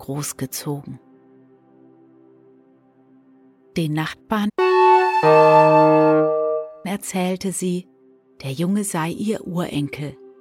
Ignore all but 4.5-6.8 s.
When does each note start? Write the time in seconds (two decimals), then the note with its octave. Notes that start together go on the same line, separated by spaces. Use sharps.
4.58 F#4 A5
5.23 D#3 A#4 D#5 D6